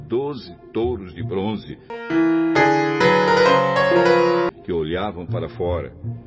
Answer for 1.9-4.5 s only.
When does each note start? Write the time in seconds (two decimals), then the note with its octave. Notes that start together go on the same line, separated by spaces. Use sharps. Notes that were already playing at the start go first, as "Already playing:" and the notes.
Already playing: A#3 A#4
2.10 E3
2.55 D3 G#4
3.00 F#3 B4
3.28 A#4
3.37 B4
3.46 C#3 C5
3.76 C#5
3.91 F3 A#4
4.05 B4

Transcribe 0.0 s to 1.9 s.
doze touros de bronze